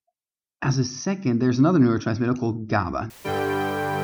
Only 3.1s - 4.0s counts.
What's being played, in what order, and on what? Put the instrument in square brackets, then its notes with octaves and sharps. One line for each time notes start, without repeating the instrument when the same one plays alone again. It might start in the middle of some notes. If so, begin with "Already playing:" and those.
[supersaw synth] G2 D3 G3 G5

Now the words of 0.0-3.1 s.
As a second, there's another neurotransmitter called GABA.